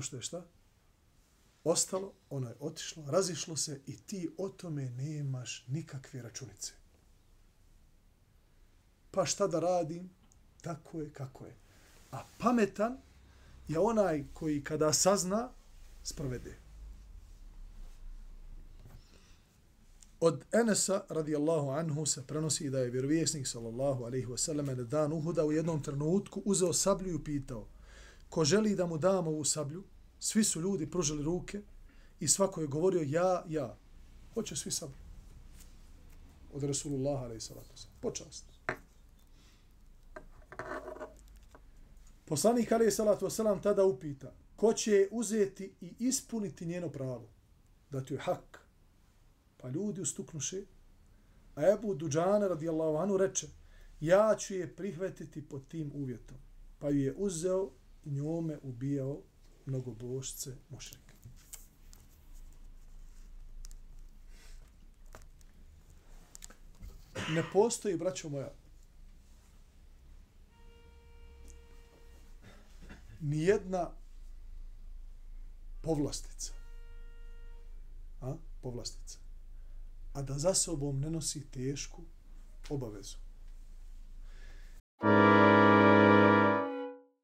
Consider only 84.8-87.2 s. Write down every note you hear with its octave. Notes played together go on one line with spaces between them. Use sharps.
G#2 C#4 E4 A#4 B4 D5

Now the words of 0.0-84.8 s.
što je šta? Ostalo, ono je otišlo, razišlo se i ti o tome nemaš nikakve računice pa šta da radim, tako je kako je. A pametan je onaj koji kada sazna, sprovede. Od Enesa radijallahu anhu se prenosi da je vjerovjesnik sallallahu alaihi wasallam na dan Uhuda u jednom trenutku uzeo sablju i pitao ko želi da mu dam ovu sablju, svi su ljudi pružili ruke i svako je govorio ja, ja. Hoće svi sablju. Od Rasulullah alaihi sallatu Počast. Poslanik alaihi Salatu wasallam tada upita ko će uzeti i ispuniti njeno pravo da ti je hak. Pa ljudi ustuknuše. A Ebu Duđana radijallahu anu reče ja ću je prihvatiti pod tim uvjetom. Pa ju je uzeo i njome ubijao mnogobošce mušrike. Ne postoji, braćo moja, ni jedna povlastica. A? Povlastica. A da za sobom ne nosi tešku obavezu.